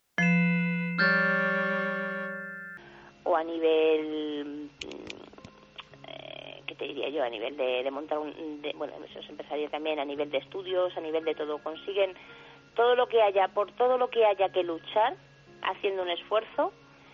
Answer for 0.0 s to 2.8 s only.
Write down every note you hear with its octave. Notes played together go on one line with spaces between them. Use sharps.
F3 B4 C7 E7
G3 C#5 F6 G6 A6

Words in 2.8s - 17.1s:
o a nivel mm, eh, ¿qué te diría yo? A nivel de, montar un... de- bueno, eso es empresarial también, a nivel de estudios, a nivel de todo. Consiguen todo lo que haya, por todo lo que haya que luchar, haciendo un esfuerzo,